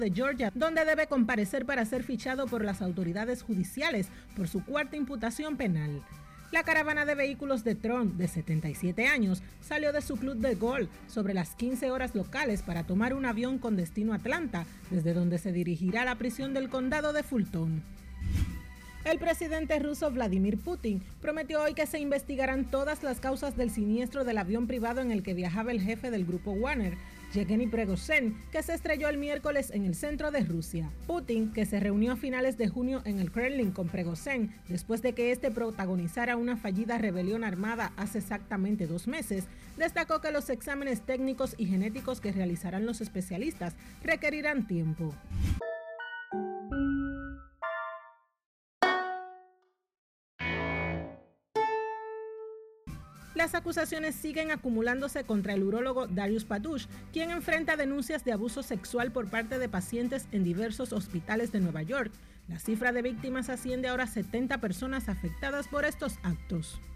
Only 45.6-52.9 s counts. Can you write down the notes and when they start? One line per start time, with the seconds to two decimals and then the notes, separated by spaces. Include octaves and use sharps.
45.61 A#4 E5 A6
45.99 A#5 F#6
46.31 G#3 F#4 G5
46.70 G1 C2 C#4 E6 F#6
47.62 E5 A#5 C6 D6 F6 A6
48.82 F#4
50.41 A1 E2 B3
51.56 A4